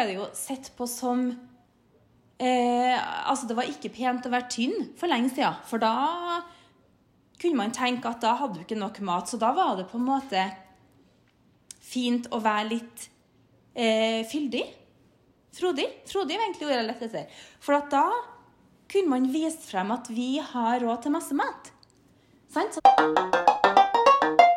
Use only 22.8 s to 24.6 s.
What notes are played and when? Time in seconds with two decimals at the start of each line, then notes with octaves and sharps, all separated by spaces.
22.85 G5
22.98 D#3
23.17 F#3
23.33 F3
23.47 G#5
23.64 G3
23.77 G4
23.94 A#4
24.06 C#5
24.22 D#3
24.39 F5